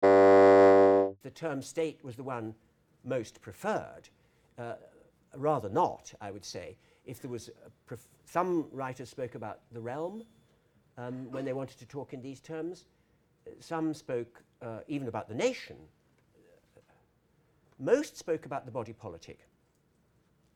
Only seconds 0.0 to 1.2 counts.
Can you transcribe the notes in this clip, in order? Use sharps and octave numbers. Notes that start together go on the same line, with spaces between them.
G2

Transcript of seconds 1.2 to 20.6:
the term state was the one most preferred. Uh, rather not, I would say. If there was pref- some writers spoke about the realm um, when they wanted to talk in these terms. Some spoke uh, even about the nation. Most spoke about the body politic.